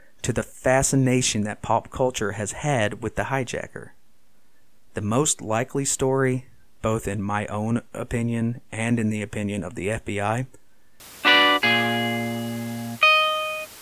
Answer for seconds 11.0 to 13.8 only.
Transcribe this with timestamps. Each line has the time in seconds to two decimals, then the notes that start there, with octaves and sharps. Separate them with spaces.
11.25 D4 F#4 B4 C#5 D5
11.63 A#2 G#4
13.03 D#5